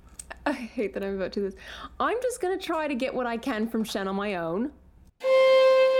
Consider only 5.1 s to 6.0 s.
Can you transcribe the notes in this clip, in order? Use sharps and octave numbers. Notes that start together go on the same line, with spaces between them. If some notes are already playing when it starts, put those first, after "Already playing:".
C5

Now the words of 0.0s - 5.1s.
I hate that I'm about to do this. I'm just gonna try to get what I can from Shen on my own.